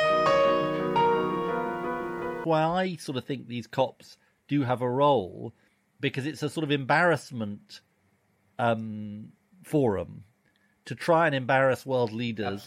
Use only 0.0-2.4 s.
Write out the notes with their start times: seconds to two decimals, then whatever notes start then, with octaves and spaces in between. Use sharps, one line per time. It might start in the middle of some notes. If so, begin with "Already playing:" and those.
Already playing: D#3 D#5 D#6
0.09 F#3 B3 D#4
0.26 D#3 C#5 C#6
0.44 F#3 B3 D#4
0.61 D#3
0.79 F#3 B3 D#4
0.96 D#3 A#4 A#5
1.13 F#3 B3 D#4
1.30 F3
1.48 B3 F4 B4
1.66 F3
1.83 B3 F4 B4
2.00 F3
2.18 B3 F4 B4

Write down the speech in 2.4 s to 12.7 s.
why I sort of think these cops do have a role because it's a sort of embarrassment um, forum to try and embarrass world leaders.